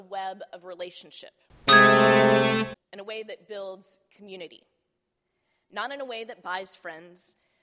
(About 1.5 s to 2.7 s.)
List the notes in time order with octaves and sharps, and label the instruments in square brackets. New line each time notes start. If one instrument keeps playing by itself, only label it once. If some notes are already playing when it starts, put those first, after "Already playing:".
[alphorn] C3 [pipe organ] G#3 [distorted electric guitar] A3 [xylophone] D#6 G#6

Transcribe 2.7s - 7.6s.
in a way that builds community. Not in a way that buys friends,